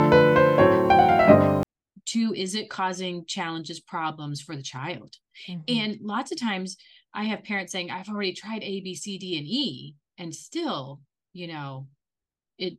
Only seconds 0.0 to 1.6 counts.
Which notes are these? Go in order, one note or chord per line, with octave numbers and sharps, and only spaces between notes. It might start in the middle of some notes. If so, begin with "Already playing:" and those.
Already playing: D3 F3 A3 A4
B4
C5
A2 F#3 A3 C4 C#5
G5
F#5
F5
E5
G2 D3 G3 C4 D#5